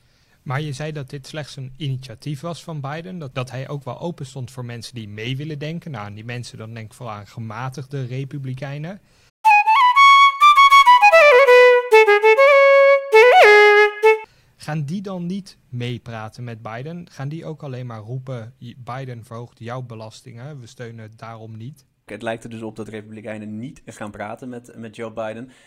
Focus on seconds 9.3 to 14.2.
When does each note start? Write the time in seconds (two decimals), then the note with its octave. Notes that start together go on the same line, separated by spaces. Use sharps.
9.45 A5
9.51 G#5
9.66 A5
9.76 C#6
9.81 B5
9.96 C#6
10.41 D6
10.56 C#6
10.71 C#6
10.86 B5
11.01 G#5
11.12 E5
11.21 D5
11.32 B4
11.39 C#5
11.46 B4
11.92 A4
12.07 G#4
12.22 A4
12.37 C#5
12.48 D5
12.52 C#5
13.13 A4
13.23 B4
13.32 F#5
13.43 G#4
14.03 A4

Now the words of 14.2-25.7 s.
Gaan die dan niet meepraten met Biden? Gaan die ook alleen maar roepen: Biden verhoogt jouw belastingen, we steunen het daarom niet? Het lijkt er dus op dat Republikeinen niet gaan praten met, met Joe Biden.